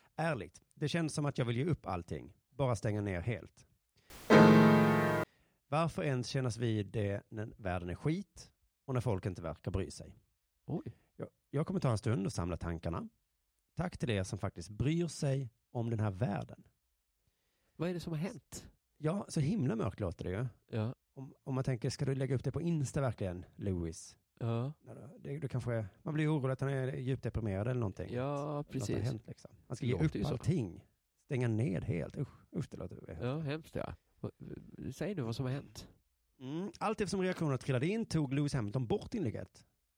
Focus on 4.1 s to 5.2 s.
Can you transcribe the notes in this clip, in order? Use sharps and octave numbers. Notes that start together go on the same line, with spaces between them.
A2 D#3 F3 G#3 A3